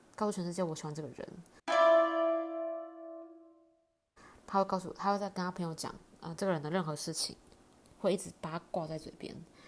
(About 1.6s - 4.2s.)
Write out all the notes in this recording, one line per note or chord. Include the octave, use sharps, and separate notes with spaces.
E4 F4 D5